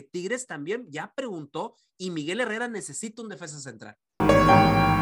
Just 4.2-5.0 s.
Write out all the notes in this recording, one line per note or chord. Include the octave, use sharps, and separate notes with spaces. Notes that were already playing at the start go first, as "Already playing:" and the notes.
Already playing: A1 G#2 D#3
C#5
A1 G#2 D#3 G5